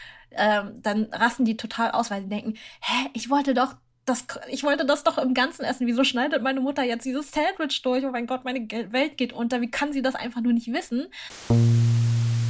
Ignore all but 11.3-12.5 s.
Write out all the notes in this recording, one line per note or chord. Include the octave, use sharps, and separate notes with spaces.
A#2